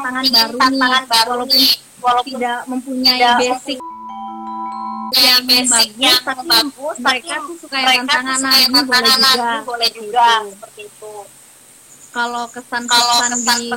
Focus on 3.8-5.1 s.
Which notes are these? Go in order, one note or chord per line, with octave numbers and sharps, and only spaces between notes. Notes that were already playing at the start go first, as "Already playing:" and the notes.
Already playing: E4 B5
A3
A3 G5
E4
E4 B5
A3
C6
A3